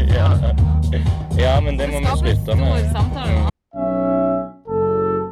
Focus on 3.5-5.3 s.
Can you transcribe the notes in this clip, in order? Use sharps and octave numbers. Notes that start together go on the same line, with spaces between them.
B1 C#4 E5
F#1 A4